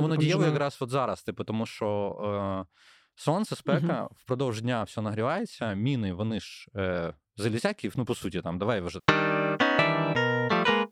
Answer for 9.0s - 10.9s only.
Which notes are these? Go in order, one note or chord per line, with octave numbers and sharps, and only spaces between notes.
D#3 G3 D4
B3 C#4 D#4
D#3 E3 G3 D4 D5 E5
B2 A#4
F3 G3 A3
G#3 A#3 A#4 B4